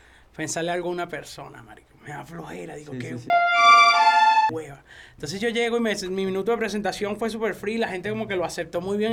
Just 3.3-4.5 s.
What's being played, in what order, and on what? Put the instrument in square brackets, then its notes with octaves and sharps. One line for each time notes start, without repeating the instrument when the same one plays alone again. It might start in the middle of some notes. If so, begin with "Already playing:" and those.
Already playing: [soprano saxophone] F5
[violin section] D6
A5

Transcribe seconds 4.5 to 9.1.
hueva. Entonces yo llego y me- mi minuto de presentación fue súper free. La gente como que lo aceptó muy bien.